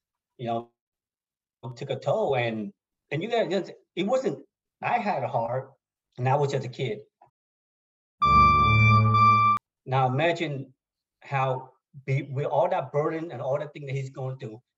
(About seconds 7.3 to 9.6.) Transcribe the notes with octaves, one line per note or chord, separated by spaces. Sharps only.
D2 G2 A#2 D6
A2 G#3
D6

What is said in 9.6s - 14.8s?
Now imagine how be, with all that burden and all that thing that he's going through,